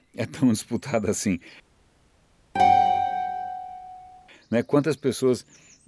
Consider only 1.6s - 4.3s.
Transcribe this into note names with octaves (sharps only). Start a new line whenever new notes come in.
F#5 G5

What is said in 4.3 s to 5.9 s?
Né? Quantas pessoas